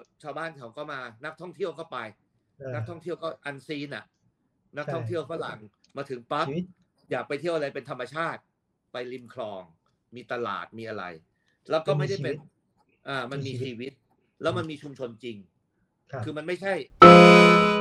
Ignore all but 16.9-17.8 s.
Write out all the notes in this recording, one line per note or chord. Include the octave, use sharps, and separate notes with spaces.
F3 G#3 B4 E6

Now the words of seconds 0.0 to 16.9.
ชาวบ้านเขาก็มานักท่องเที่ยวก็ไป เออนักท่องเที่ยวก็ unseen อะ นักใช่ท่องเที่ยวฝรั่งมาถึงปั๊บชีวิตอยากไปเที่ยวอะไรเป็นธรรมชาติไปริมคลองมีตลาดมีอะไรแล้วก็ไม่ได้เป็นอ่า มันมีชีวิตแล้วมันมีชุมชนจริงครับคือมันไม่ใช่